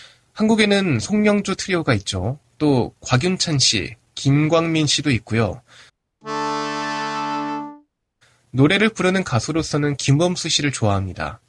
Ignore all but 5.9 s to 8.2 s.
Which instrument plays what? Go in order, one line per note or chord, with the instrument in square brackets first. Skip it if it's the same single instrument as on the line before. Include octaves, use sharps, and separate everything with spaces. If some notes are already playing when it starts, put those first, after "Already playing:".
[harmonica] D3 A3 A4 [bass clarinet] D4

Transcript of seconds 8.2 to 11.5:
노래를 부르는 가수로서는 김범수 씨를 좋아합니다.